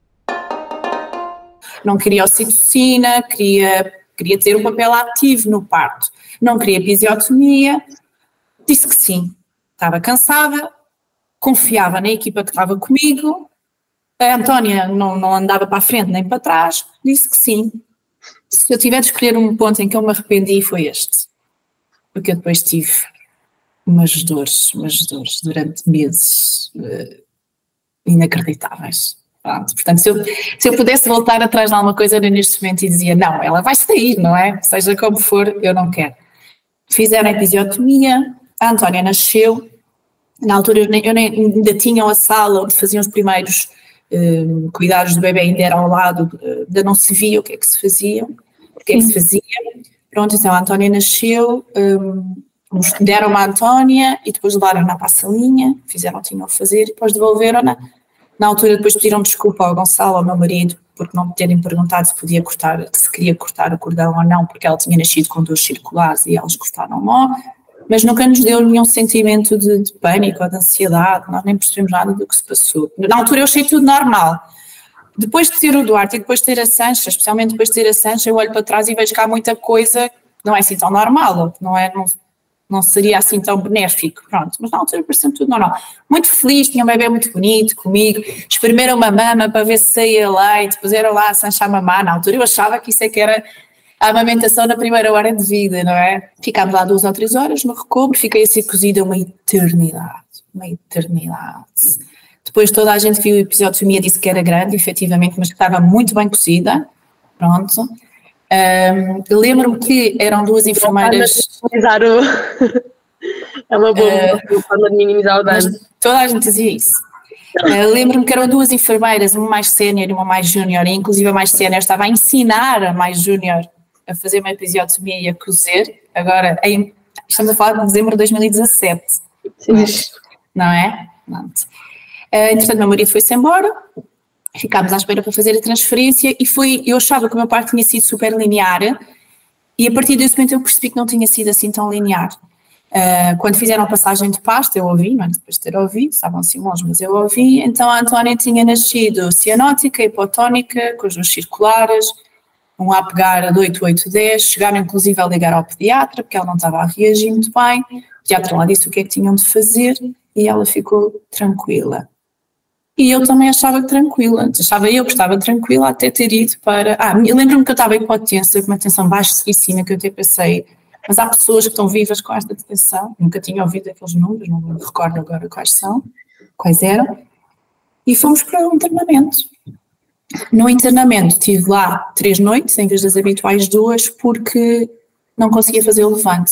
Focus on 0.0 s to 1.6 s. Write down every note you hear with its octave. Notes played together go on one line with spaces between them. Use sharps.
F4
D#4
D#4
F4
D#4
F4